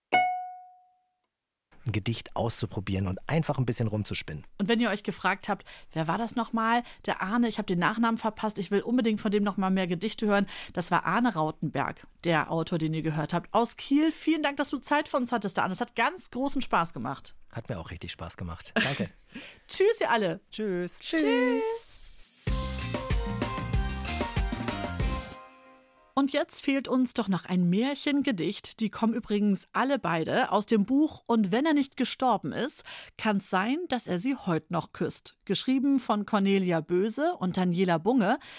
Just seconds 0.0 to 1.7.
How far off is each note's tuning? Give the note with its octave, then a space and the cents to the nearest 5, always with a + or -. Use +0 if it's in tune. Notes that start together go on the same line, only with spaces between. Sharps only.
F#5 -20